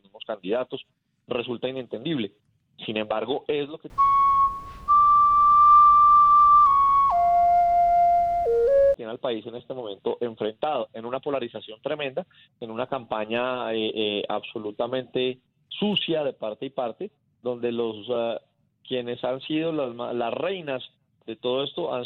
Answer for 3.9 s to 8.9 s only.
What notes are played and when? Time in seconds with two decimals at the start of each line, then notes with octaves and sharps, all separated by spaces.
3.98 C#6
4.88 D6
6.66 C#6
7.11 F5
8.46 A#4
8.68 C#5